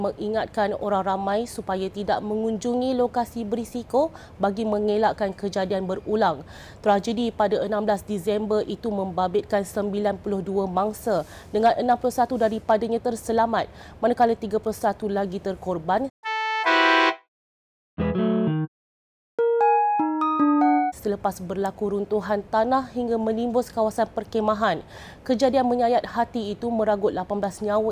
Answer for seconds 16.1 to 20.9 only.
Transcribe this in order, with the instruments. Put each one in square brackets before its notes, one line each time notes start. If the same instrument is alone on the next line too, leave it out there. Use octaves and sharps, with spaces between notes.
[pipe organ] A4
E4 F#4 G4 B4 C5
[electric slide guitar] E2 G#3 B4
F#3 A3
D#3
[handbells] A#4
G#5
D#4
D#6
D4
F#5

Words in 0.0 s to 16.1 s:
mengingatkan orang ramai supaya tidak mengunjungi lokasi berisiko bagi mengelakkan kejadian berulang berulang. Tragedi pada 16 Disember itu membabitkan 92 mangsa dengan 61 daripadanya terselamat manakala 31 lagi terkorban